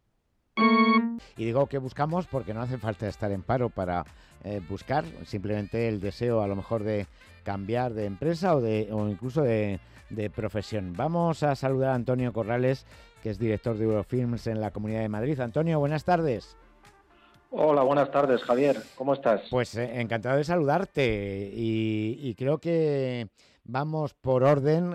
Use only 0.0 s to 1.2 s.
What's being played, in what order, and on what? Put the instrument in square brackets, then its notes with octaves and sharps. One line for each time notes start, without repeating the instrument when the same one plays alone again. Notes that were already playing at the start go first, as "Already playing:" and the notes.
[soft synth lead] A3 [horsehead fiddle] A#3 [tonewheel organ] C#6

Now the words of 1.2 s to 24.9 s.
Y digo que buscamos porque no hace falta estar en paro para eh, buscar, simplemente el deseo a lo mejor de cambiar de empresa o, de, o incluso de, de profesión. Vamos a saludar a Antonio Corrales, que es director de Eurofilms en la Comunidad de Madrid. Antonio, buenas tardes. Hola, buenas tardes, Javier. ¿Cómo estás? Pues eh, encantado de saludarte y, y creo que vamos por orden.